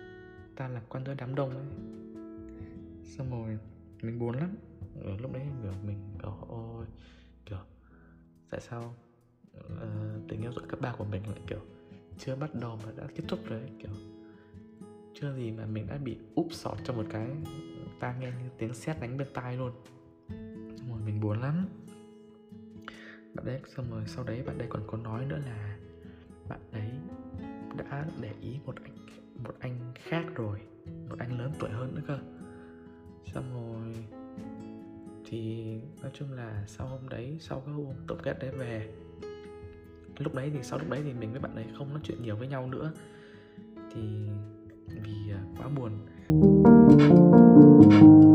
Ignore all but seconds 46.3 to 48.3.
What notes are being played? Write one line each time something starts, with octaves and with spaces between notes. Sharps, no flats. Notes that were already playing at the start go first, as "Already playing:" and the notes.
Already playing: D#2 D#3
G3
A#3
D3
F3
A#3
D3
G#2
D#3